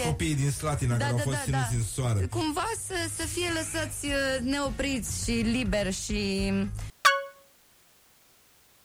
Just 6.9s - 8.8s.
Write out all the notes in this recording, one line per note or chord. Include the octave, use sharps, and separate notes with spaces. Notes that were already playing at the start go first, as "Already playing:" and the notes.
C#5 C#6 F#6